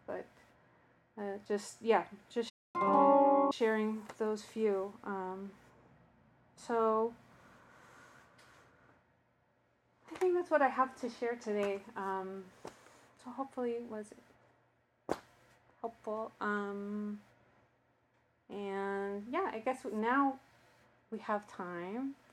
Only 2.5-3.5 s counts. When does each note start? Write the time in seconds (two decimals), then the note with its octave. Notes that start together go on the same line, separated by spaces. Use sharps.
2.75 F4
2.81 G3
2.87 D4
2.93 C#4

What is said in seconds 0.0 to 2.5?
but uh, just, yeah, just